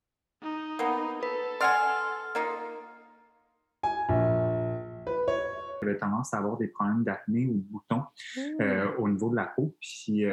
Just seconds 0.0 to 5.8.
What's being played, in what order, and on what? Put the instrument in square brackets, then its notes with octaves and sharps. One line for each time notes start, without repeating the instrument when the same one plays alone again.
[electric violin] D#4
[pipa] A#3 B3
[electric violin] A4 [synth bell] B4
[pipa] D5 F#5 G#5 [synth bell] C6 F6
[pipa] A#3 D#4 F4
[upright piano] G#5
A#1
B4
C#5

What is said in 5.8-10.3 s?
avaient tendance à avoir des problèmes d'acné ou de boutons mm. euh, au niveau de la peau. Puis